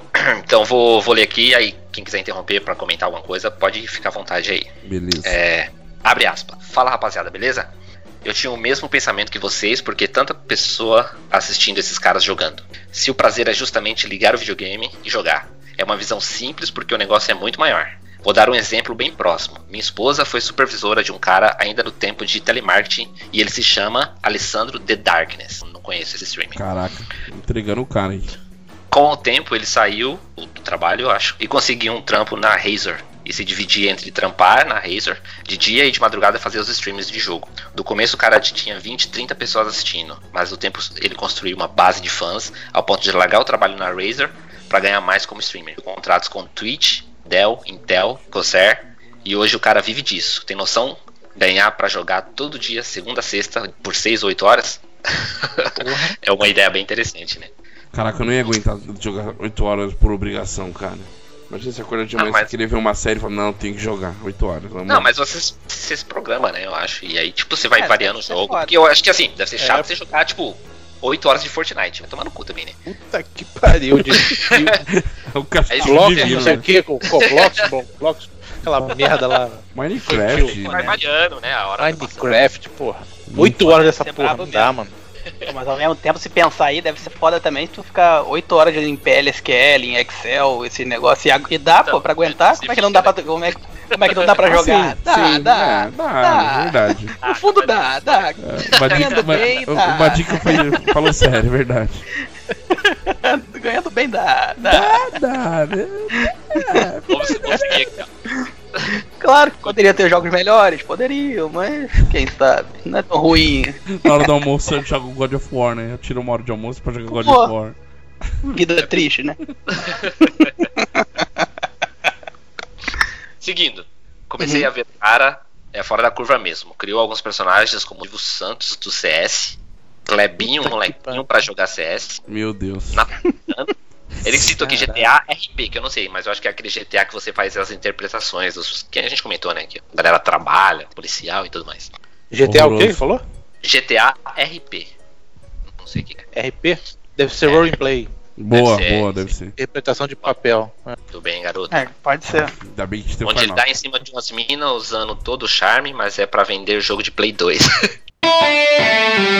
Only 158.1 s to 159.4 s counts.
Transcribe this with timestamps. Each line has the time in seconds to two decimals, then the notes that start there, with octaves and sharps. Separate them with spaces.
158.24 E4
158.41 D4
158.79 A3
159.17 G3